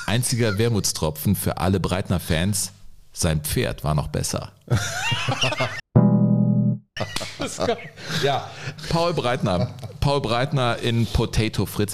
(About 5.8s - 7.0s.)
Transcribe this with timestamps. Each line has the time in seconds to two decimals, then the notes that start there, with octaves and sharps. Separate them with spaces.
5.95 B2 E3 G3 G#3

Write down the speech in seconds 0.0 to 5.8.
Einziger Wermutstropfen für alle Breitner-Fans, sein Pferd war noch besser.